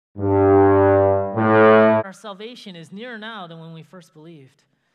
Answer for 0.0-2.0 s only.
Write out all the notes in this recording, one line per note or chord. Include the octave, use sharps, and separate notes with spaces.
G2
A2